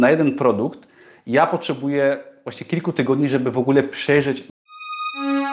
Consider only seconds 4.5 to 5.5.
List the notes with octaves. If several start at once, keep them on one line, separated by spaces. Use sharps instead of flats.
D#6
C#4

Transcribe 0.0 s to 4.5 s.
na jeden produkt, ja potrzebuję właśnie kilku tygodni, żeby w ogóle przejrzeć